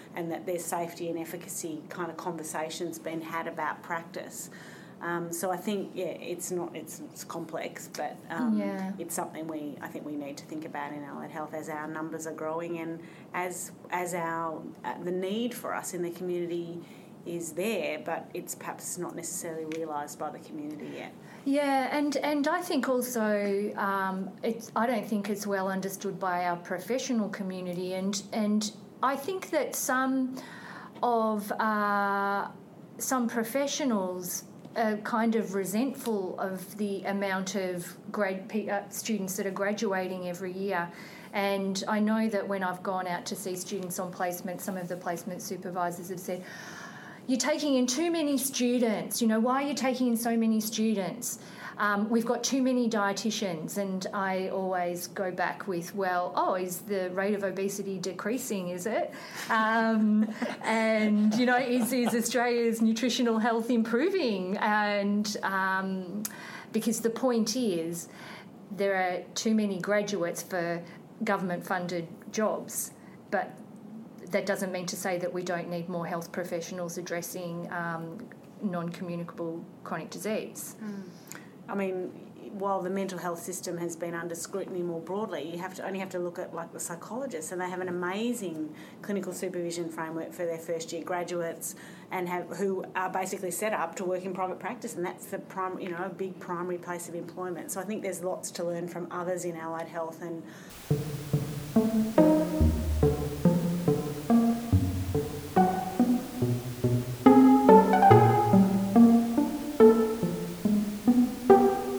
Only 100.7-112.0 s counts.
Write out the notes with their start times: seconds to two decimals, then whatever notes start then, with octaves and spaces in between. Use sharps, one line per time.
100.91 D3
101.33 D3
101.76 A3
102.18 F3 D#4 D#5
102.60 D#2
103.03 D3
103.45 F3
103.88 D3
104.30 A#3
104.73 F#2
105.15 D3
105.56 F#3 F#4 F#5
106.00 B3
106.42 B2
106.84 B2
107.26 C4 G#4 G#5
107.69 G3 A4 A5
107.93 F#5
108.02 G5
108.10 A#2 G#4 G#5
108.53 G3
108.96 A#3
109.38 D4
109.80 A#3 A4 A5
110.23 F3
110.65 G#3
111.08 B3
111.50 B3 G4 G5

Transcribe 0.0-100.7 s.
and that there's safety and efficacy kind of conversations being had about practice um, so I think yeah it's not it's, it's complex but um, yeah. it's something we I think we need to think about in allied health as our numbers are growing and as as our uh, the need for us in the community is there, but it's perhaps not necessarily realised by the community yet. Yeah, and, and I think also um, it's I don't think it's well understood by our professional community, and and I think that some of uh, some professionals are kind of resentful of the amount of grad uh, students that are graduating every year. And I know that when I've gone out to see students on placement, some of the placement supervisors have said, you're taking in too many students. You know, why are you taking in so many students? Um, we've got too many dietitians, and I always go back with, well, oh, is the rate of obesity decreasing? Is it? Um, and you know, is is Australia's nutritional health improving? And um, because the point is, there are too many graduates for government-funded jobs, but that doesn't mean to say that we don't need more health professionals addressing um, non communicable chronic disease. Mm. I mean, while the mental health system has been under scrutiny more broadly, you have to only have to look at like the psychologists, and they have an amazing clinical supervision framework for their first year graduates, and have who are basically set up to work in private practice, and that's the prime, you know, a big primary place of employment. So I think there's lots to learn from others in allied health, and